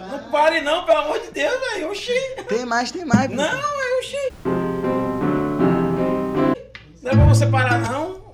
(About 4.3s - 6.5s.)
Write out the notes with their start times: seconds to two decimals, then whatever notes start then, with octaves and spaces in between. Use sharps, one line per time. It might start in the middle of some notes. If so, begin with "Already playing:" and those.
4.45 C3 F3 G#3
4.83 B2 G3 C4
5.21 D3 F#3 A3
5.59 F2 C3 E3 G#3
5.96 G3 C4 D#4
6.35 D3 G3 C4 E4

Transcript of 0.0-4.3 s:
Não pare não, pelo amor de Deus, velho. Oxi. Tem mais, tem mais. Não.